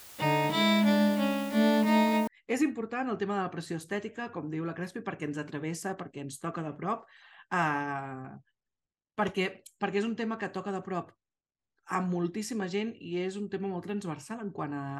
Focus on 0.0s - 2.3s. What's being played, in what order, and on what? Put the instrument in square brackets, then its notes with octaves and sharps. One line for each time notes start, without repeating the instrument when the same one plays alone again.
[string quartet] D3 [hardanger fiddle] D#4
[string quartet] G#3 [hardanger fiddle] E4
[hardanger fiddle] D4
C#4
[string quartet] A3 [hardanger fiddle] D4
[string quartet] A3 [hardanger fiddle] D#4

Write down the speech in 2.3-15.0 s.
és important el tema de la pressió estètica, com diu la Crespi, perquè ens atravessa, perquè ens toca de prop, eh, perquè, perquè és un tema que toca de prop a moltíssima gent i és un tema molt transversal en quant a